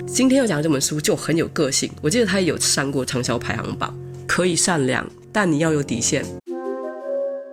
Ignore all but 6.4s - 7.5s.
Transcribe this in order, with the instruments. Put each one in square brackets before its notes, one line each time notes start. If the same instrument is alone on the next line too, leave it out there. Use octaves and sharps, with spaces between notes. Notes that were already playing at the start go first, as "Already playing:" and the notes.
[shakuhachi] C4 [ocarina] F4
[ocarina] G4
D#5
C#5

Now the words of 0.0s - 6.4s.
今天要讲这本书就很有个性，我记得它也有上过畅销排行榜。可以善良，但你要有底线，